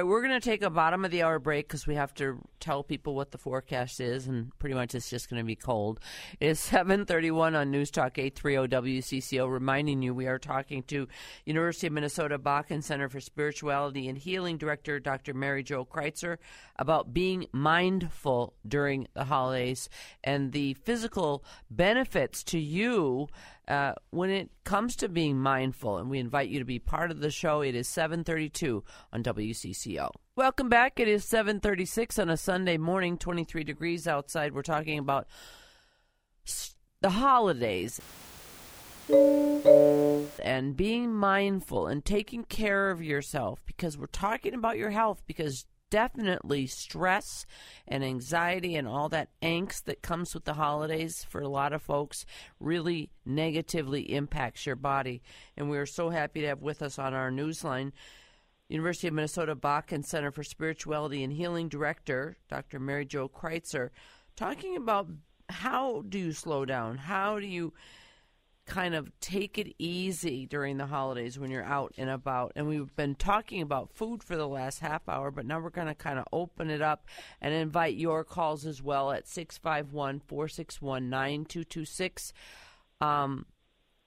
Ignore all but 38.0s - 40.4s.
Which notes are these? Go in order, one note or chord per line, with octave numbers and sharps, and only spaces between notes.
D4 A4 C#5
D3 C#5 D5